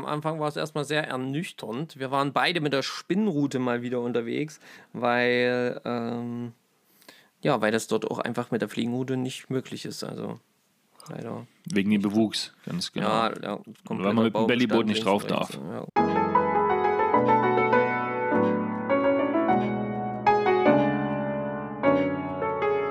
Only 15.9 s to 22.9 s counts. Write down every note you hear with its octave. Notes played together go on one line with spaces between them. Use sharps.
F#2 E3 G#3 B3 G#4 G#5
A4 A5
B4 B5
G#4 G#5
F#4 F#5
G#4 G#5
A4 A5
B2 A3 D4 B4 B5
A4 A5
F#4 F#5
A4
B3 B4
A2 F#3 B3 D4
C#4 C#5
C#4 C#5
D4 D5
E4 E5
C#2 B2 G#3 F#4 F#5
G#4 G#5
F#4 F#5
D2 C#3 G#3 D4 D5
F#2 D3 F#3 B3 C#4 D4 C#5
A4
G#4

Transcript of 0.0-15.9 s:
Anfang war es erstmal sehr ernüchternd. Wir waren beide mit der Spinnroute mal wieder unterwegs, weil ähm, ja, weil das dort auch einfach mit der Fliegenroute nicht möglich ist. Also leider. Wegen dem Bewuchs, ganz genau. Ja, ja Weil man mit dem Bellyboot nicht drauf darf. Ja,